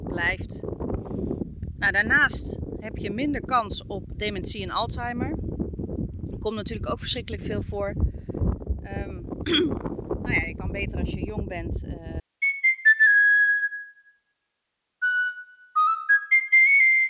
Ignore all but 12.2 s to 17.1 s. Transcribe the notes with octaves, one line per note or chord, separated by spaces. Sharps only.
C#7
C7
A6
A6
G#6
F#6
D#6
E6
G#6
C7
C7
C#7
C7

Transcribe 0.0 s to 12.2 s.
blijft. Nou, daarnaast heb je minder kans op dementie en Alzheimer. Komt natuurlijk ook verschrikkelijk veel voor. Um, nou ja, je kan beter als je jong bent uh,